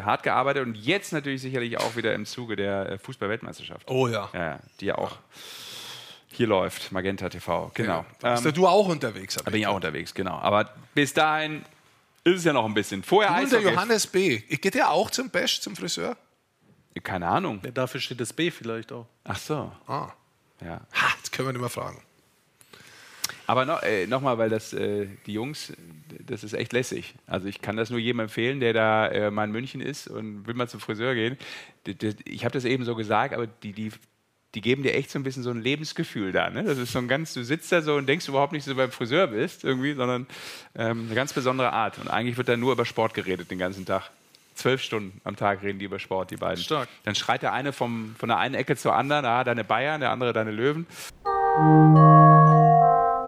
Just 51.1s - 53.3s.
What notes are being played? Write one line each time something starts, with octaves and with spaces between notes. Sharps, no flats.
G4 A#4 A#5
D#3
D#4 A#4 C#5 F5
A#4 F5 F#5
C4